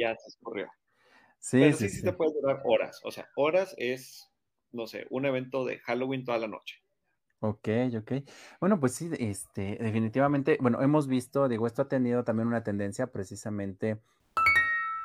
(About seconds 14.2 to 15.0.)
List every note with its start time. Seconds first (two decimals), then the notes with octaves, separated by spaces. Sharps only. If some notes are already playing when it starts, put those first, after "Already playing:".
14.37 E6
14.46 C#7
14.56 A#6